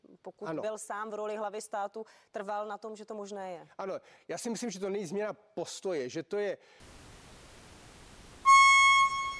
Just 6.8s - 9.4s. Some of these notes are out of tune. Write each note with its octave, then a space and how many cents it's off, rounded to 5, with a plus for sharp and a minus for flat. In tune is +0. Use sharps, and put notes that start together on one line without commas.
C#6 -20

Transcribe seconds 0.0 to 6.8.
pokud ano. byl sám v roli hlavy státu, trval na tom, že to možné je. Ano, já si myslím, že to není změna postoje, že to je